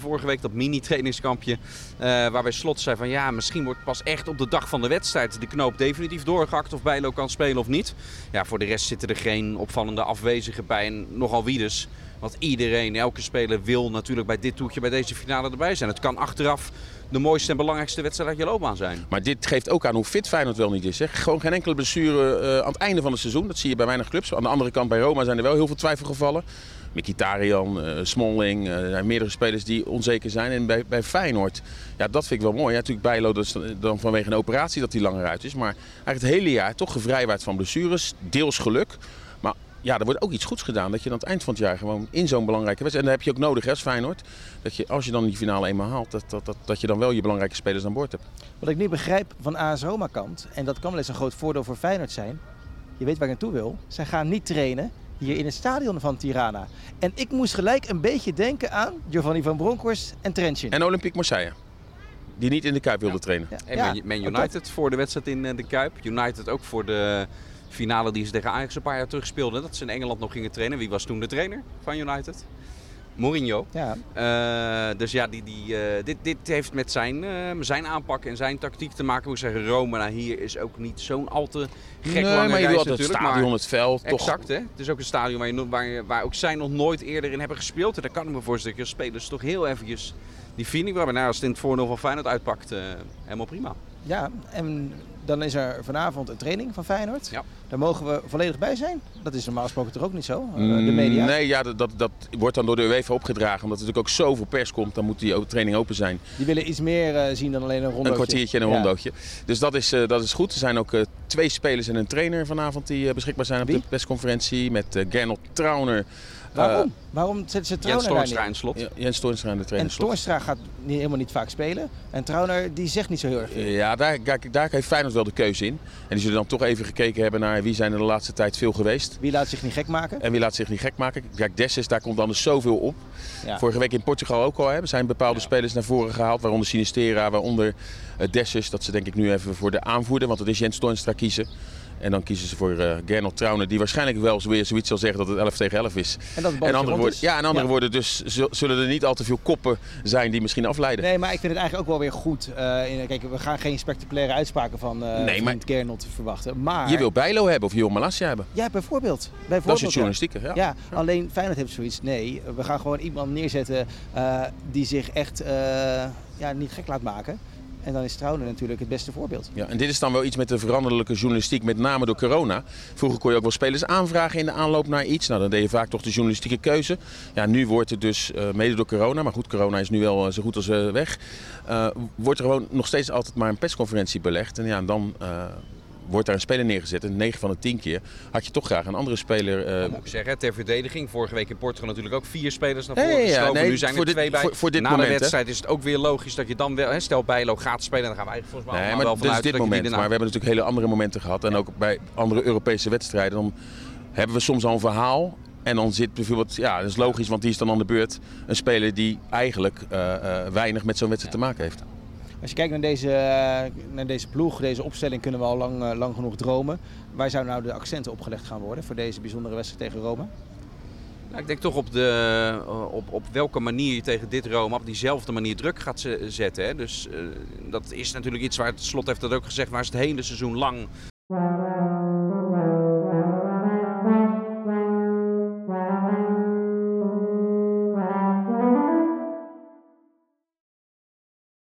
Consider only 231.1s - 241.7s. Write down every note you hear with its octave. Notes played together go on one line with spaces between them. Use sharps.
F#3
F3
F#3
F3
G3
F#3
F3
E3
F#3
E3
F3
F#3
G3
G#3
G3
A3
G#3
F#3
G3
G3
G#3
G3
G#3
G3
F#3
G3
A#3
B3
D4
E4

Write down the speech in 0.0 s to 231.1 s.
vorige week, dat mini-trainingskampje, uh, waarbij Slot zei van ja, misschien wordt pas echt op de dag van de wedstrijd de knoop definitief doorgehakt of Bijlo kan spelen of niet. Ja, voor de rest zitten er geen opvallende afwezigen bij en nogal wie dus. Want iedereen, elke speler wil natuurlijk bij dit toertje, bij deze finale erbij zijn. Het kan achteraf de mooiste en belangrijkste wedstrijd uit je loopbaan zijn. Maar dit geeft ook aan hoe fit Feyenoord wel niet is. Hè? Gewoon geen enkele blessure uh, aan het einde van het seizoen. Dat zie je bij weinig clubs. Aan de andere kant bij Roma zijn er wel heel veel twijfelgevallen. Mkhitaryan, uh, Smalling, uh, er zijn meerdere spelers die onzeker zijn. En bij, bij Feyenoord, ja, dat vind ik wel mooi. Ja, natuurlijk Bijlo, is dan vanwege een operatie dat hij langer uit is. Maar eigenlijk het hele jaar toch gevrijwaard van blessures. Deels geluk. Ja, er wordt ook iets goeds gedaan. Dat je aan het eind van het jaar gewoon in zo'n belangrijke wedstrijd... En dat heb je ook nodig hè, als Feyenoord. Dat je, als je dan die finale eenmaal haalt, dat, dat, dat, dat je dan wel je belangrijke spelers aan boord hebt. Wat ik niet begrijp van AS Roma kant, en dat kan wel eens een groot voordeel voor Feyenoord zijn. Je weet waar ik naartoe wil. Zij gaan niet trainen hier in het stadion van Tirana. En ik moest gelijk een beetje denken aan Giovanni van Bronckhorst en Trentin. En Olympique Marseille. Die niet in de Kuip wilde ja. trainen. Ja. En. Man United voor de wedstrijd in de Kuip. United ook voor de finale die ze tegen Ajax een paar jaar terug speelden. Dat ze in Engeland nog gingen trainen. Wie was toen de trainer van United? Mourinho. Ja. Uh, dus ja, die, die, uh, dit, dit heeft met zijn, uh, zijn aanpak en zijn tactiek te maken. Hoe zeggen, Rome nou, hier is ook niet zo'n al te gek nee, lange maar je reis het stadion, maar het veld, toch. Exact, hè. Het is ook een stadion waar, je, waar, waar ook zij nog nooit eerder in hebben gespeeld. En daar kan ik me voorstellen dat je spelers toch heel eventjes die feeling hebben. Nou, als het in het voordeel van Feyenoord uitpakt, helemaal prima. Ja, en dan is er vanavond een training van Feyenoord. Ja. Daar mogen we volledig bij zijn. Dat is normaal gesproken toch ook niet zo, eh, de media? Mm, Nee, ja, dat, dat, dat wordt dan door de UEFA opgedragen. Omdat er natuurlijk ook zoveel pers komt, dan moet die training open zijn. Die willen iets meer eh, zien dan alleen een rondootje. Een kwartiertje en een Ja. rondootje. Dus dat is, eh, dat is goed. Er zijn ook twee spelers en een trainer vanavond die beschikbaar zijn op Wie? de persconferentie. Met Gernot Trauner. Waarom? Waarom zetten ze Jens Trauner daar Toornstra niet? in slot. Jens Toornstra en de En trainer. slot. Toornstra gaat niet, helemaal niet vaak spelen. En Trauner die zegt niet zo heel erg veel. Ja, daar, daar, daar heeft Feyenoord wel de keuze in. En die zullen dan toch even gekeken hebben naar wie zijn er de laatste tijd veel geweest. Wie laat zich niet gek maken? En wie laat zich niet gek maken. Kijk, Dessus, daar komt anders zoveel op. Ja. Vorige week in Portugal ook al. Hè. Er zijn bepaalde spelers naar voren gehaald. Waaronder Sinistera, waaronder uh, Dessus. Dat ze denk ik nu even voor de aanvoerder. Want het is Jens Toornstra kiezen. En dan kiezen ze voor uh, Gernot Trauner. Die waarschijnlijk wel weer zoiets zal zeggen dat het 11 tegen 11 is. En dat het En andere woorden, ja, en andere Ja. woorden dus zul- zullen er niet al te veel koppen zijn die misschien afleiden. Nee, maar ik vind het eigenlijk ook wel weer goed. Eh, in, kijk, we gaan geen spectaculaire uitspraken van eh Nee, maar- Gernot verwachten. Maar Je wil Bijlo hebben of Johan Malassia hebben. Ja, bijvoorbeeld. bijvoorbeeld Dat is het ja. journalistieke. Ja. Ja, alleen Feyenoord heeft zoiets. Nee, we gaan gewoon iemand neerzetten eh, die zich echt eh, ja, niet gek laat maken. En dan is Trauner natuurlijk het beste voorbeeld. Ja, en dit is dan wel iets met de veranderlijke journalistiek, met name door corona. Vroeger kon je ook wel spelers aanvragen in de aanloop naar iets. Nou, dan deed je vaak toch de journalistieke keuze. Ja, nu wordt het dus eh, mede door corona, maar goed, corona is nu wel eh, zo goed als eh, weg. eh, wordt er gewoon nog steeds altijd maar een persconferentie belegd. En ja, dan wordt daar een speler neergezet. En 9 van de 10 keer had je toch graag een andere speler. eh, Dat moet ik zeggen, ter verdediging. Vorige week in Portugal natuurlijk ook vier spelers naar voren ja. geschoven. Nee, nu zijn er voor dit- twee bij. voor- voor dit Na moment, de hè. wedstrijd is het ook weer logisch dat je dan wel... Hè, stel Bijlo gaat spelen, dan gaan wij volgens mij Nee, maar wel dit is vanuit dit je die moment. daarna- Maar we hebben natuurlijk hele andere momenten gehad. En ook bij andere Europese wedstrijden. Dan hebben we soms al een verhaal. En dan zit bijvoorbeeld, ja, dat is logisch, want die is dan aan de beurt. Een speler die eigenlijk eh, eh, weinig met zo'n wedstrijd te maken heeft. Als je kijkt naar deze, naar deze ploeg, deze opstelling, kunnen we al lang, eh, lang genoeg dromen. Waar zouden nou de accenten opgelegd gaan worden voor deze bijzondere wedstrijd tegen Rome? Nou, ik denk toch op, de, eh, op, op welke manier je tegen dit Rome op diezelfde manier druk gaat ze- zetten. Hè. Dus eh, dat is natuurlijk iets waar het slot heeft dat ook gezegd, waar ze het hele seizoen lang